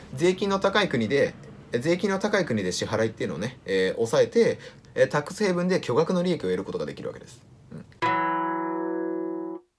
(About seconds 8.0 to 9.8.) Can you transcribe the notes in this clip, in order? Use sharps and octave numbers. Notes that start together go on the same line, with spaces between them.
E3 F#3